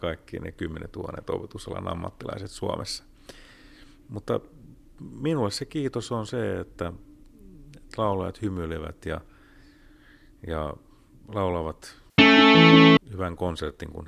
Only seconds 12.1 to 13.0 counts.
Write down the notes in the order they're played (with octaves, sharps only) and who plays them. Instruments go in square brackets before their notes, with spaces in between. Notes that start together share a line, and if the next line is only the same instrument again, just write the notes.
[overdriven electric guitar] A3 [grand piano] C#4
[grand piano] C#4
E3
C#4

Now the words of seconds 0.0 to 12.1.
kaikki ne kymmenet tuhannet opetusalan ammattilaiset Suomessa. Mutta minulle se kiitos on se, että laulajat hymyilevät ja, ja laulavat